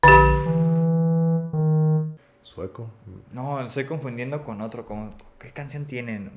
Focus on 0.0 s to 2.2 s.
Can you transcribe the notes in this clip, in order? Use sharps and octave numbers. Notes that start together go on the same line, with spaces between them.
A#1 D3 G4
E3
D#3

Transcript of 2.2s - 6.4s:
sueco. No, lo estoy confundiendo con otro. Con, ¿Qué canción tienen?